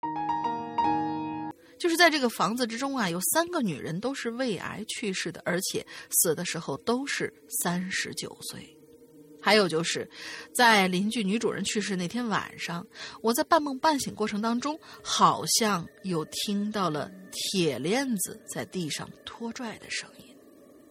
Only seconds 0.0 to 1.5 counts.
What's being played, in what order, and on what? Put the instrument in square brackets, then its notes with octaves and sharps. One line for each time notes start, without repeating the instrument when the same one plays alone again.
[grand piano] D#3 A#5
G#5
A#5
A#3 A#5
A#5
D#3 G#5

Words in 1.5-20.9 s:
就是在这个房子之中啊，有三个女人都是胃癌去世的，而且死的时候都是三十九岁。还有就是，在邻居女主人去世那天晚上，我在半梦半醒过程当中，好像有听到了铁链子在地上拖拽的声音。